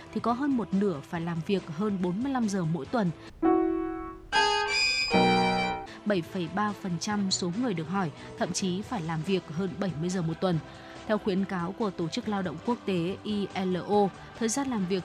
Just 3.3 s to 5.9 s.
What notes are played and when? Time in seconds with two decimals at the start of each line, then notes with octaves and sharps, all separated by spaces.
3.42 E4 F#4
4.33 G#4 G#5 A5 G6
4.69 D6 D#7
5.11 B1 A#4 G5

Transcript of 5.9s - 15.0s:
7,3% số người được hỏi thậm chí phải làm việc hơn 70 giờ một tuần. Theo khuyến cáo của Tổ chức Lao động Quốc tế ILO, thời gian làm việc